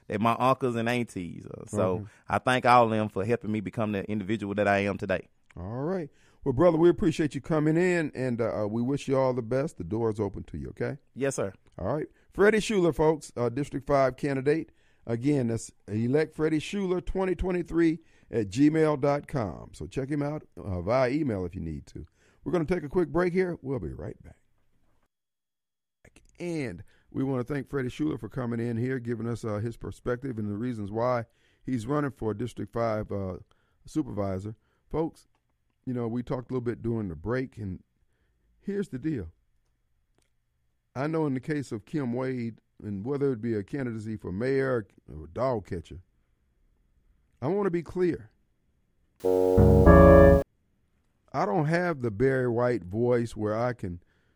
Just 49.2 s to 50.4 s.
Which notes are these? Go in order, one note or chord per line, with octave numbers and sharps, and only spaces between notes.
F#2
D2 G#2
G1 D#2 C#3 F3 E4 C#5 D5